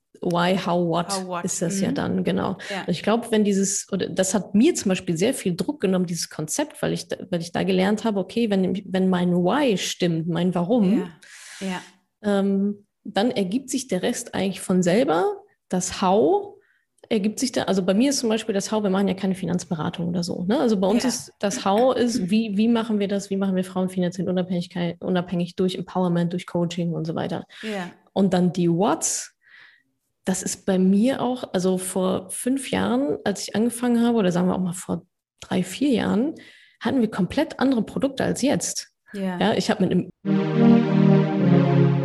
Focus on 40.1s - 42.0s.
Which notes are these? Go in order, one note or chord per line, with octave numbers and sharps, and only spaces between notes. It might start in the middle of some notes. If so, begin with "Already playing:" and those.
D#3 G3
G3 A#3
D#3 G3
C#3 F3